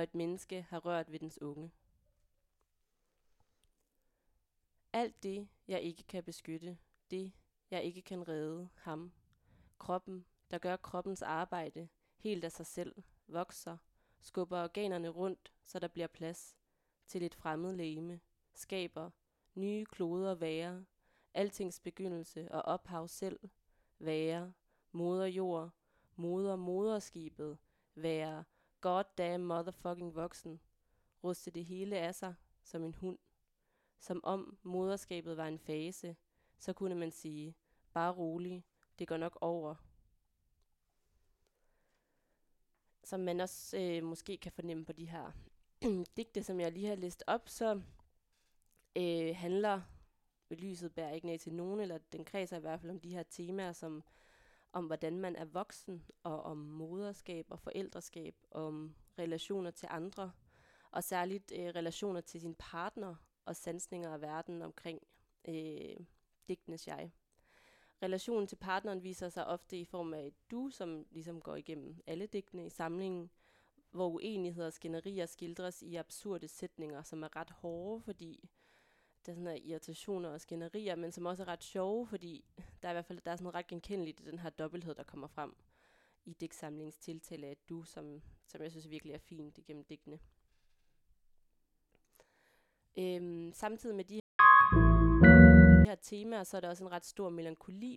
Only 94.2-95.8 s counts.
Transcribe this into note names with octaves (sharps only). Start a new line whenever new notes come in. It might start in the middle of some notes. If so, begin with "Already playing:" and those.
C6 C#6 D#6 G#6
A1 E4
D#2 E3 F#3 A#3 F#6 B6